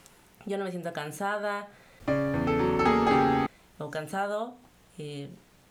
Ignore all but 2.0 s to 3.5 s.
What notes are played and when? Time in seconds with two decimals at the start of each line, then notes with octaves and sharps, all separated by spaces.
2.08 C#3 D5
2.34 E2
2.47 A4
2.59 F#3
2.79 A4
2.85 A#3 G#4
3.07 G#4
3.11 C#3 G4